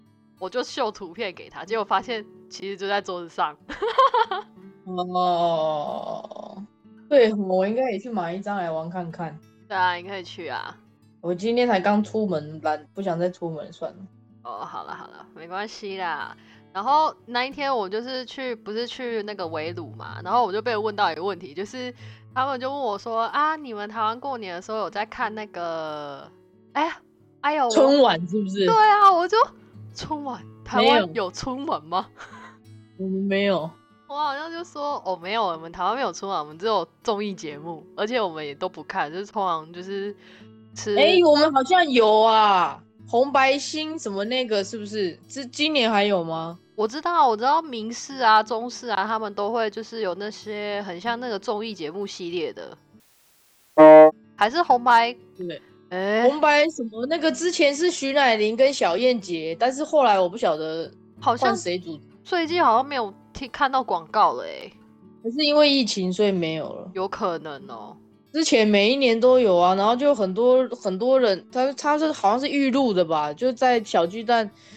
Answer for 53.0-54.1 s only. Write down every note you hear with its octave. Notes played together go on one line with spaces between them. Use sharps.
D#3